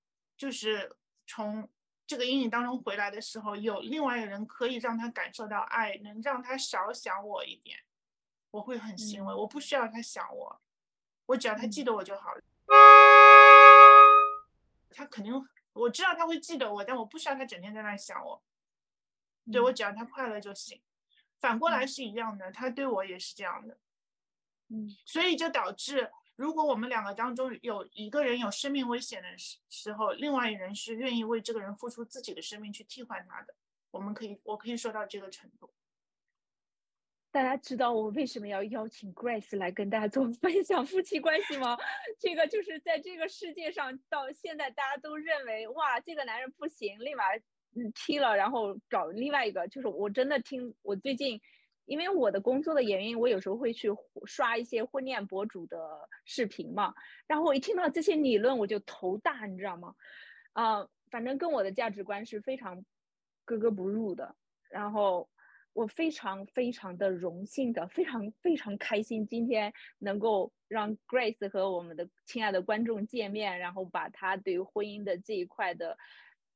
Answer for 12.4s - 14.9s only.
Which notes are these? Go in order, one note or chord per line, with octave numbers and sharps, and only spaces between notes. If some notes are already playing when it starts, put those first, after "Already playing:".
G#4 C#5 D#6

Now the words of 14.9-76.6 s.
他肯定我知道他会记得我，但我不需要他整天在那想我。对我只要他快乐就行。反过来是一样的，他对我也是这样的。嗯，所以就导致，如果我们两个当中有一个人有生命危险的时时候，另外一人是愿意为这个人付出自己的生命去替换他的。我们可以，我可以说到这个程度。大家知道我为什么要邀请 Grace 来跟大家做 分享夫妻关系吗？这个就是在这个世界上，到现在大家都认为，哇，这个男人不行，立马嗯踢了，然后找另外一个。就是我真的听我最近，因为我的工作的原因，我有时候会去刷一些婚恋博主的视频嘛，然后我一听到这些理论，我就头大，你知道吗？啊，反正跟我的价值观是非常。格格不入的，然后 我非常非常的荣幸的，非常非常开心，今天能够让 Grace 和我们的亲爱的观众见面，然后把他对婚姻的这一块的